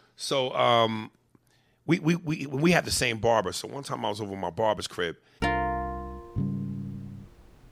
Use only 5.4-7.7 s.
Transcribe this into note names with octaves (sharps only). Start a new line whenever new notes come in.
C2 D4 F4 A#4
G#2 C#3 G3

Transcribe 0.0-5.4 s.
So um, we we we we have the same barber. So one time I was over my barber's crib,